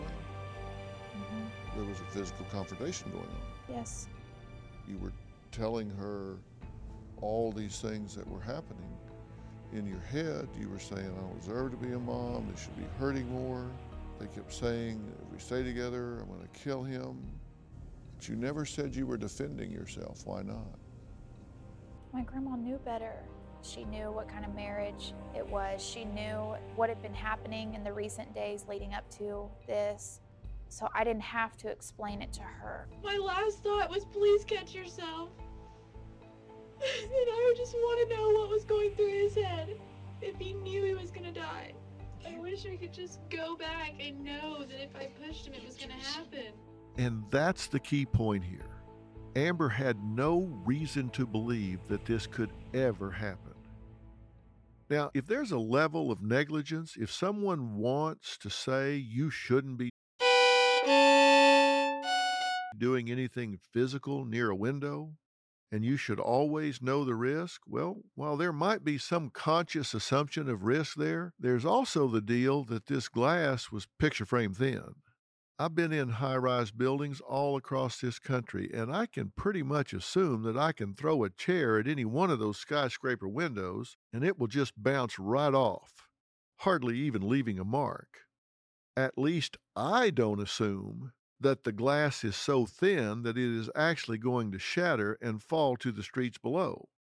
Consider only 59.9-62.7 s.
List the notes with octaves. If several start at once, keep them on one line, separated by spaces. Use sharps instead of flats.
B4 G5
C#4 A5
F#5